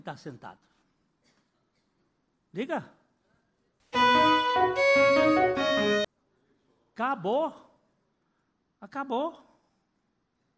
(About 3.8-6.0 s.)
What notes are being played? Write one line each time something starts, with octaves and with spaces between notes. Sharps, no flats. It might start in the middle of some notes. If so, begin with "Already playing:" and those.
B3 B4
D#4
F#4
C#5
C#4
D#4
F#4
C#4 D#5
G#3